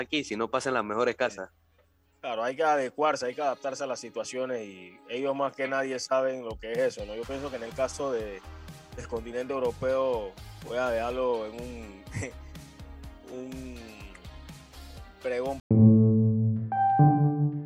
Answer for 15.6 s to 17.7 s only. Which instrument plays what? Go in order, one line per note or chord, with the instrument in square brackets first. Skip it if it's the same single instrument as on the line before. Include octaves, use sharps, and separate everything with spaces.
[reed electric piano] A2
G5
D3